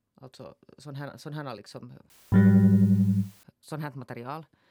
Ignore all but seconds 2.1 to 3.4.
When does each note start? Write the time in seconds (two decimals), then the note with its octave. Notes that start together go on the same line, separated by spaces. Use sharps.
2.32 G#2 F#3 G3